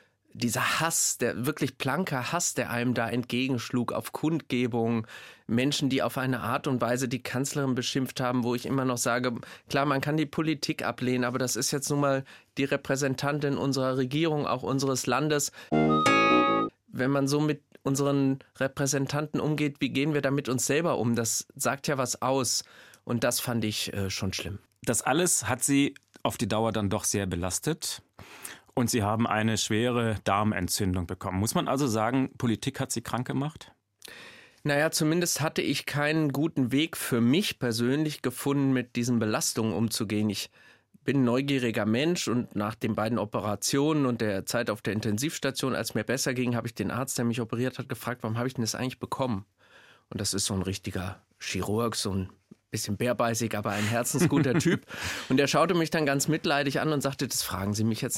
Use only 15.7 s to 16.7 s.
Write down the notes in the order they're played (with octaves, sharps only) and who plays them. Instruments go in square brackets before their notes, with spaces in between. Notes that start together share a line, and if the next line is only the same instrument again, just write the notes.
[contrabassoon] D#2 [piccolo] F5
[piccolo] D#6
[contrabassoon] A1 [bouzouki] C#4
[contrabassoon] B1
A1